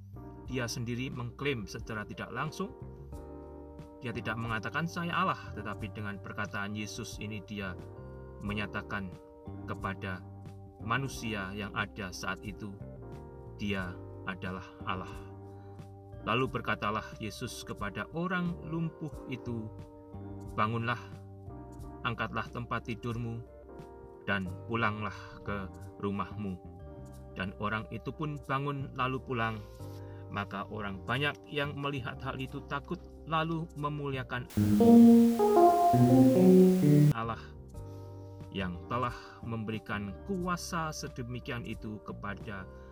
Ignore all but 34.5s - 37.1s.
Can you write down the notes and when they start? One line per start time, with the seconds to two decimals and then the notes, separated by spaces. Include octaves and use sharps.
34.57 G#2
34.80 A#3
35.39 G#4
35.56 F4
35.93 B2
36.10 C4
36.36 F#3
36.82 D3